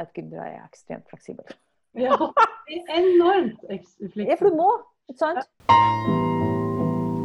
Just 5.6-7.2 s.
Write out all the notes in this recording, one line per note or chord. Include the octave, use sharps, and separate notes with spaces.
A2 A#5 C6
E3 G3 B3 E4
A2
E3 G3 B3 E4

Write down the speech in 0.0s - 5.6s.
at gründere er ekstremt fleksible. Ja, enormt fleksible. Ja, for du må, ikke sant?